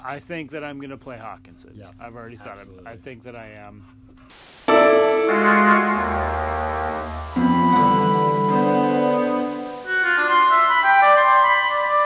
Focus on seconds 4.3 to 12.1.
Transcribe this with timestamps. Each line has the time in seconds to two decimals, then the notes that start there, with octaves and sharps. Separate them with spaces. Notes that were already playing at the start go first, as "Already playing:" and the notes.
4.68 E4 A4 D5
5.28 G#3 F4 F#4
5.95 D#2
7.36 F2 F3 B3 B5
7.73 D3 E3 G3 F#5
8.49 B3 D4 C5
9.86 F#4
10.03 F4
10.17 D4
10.29 C6
10.51 E5
10.69 B5
10.83 G5
11.02 D5
11.17 C6
11.43 B5
11.70 D5
11.85 D5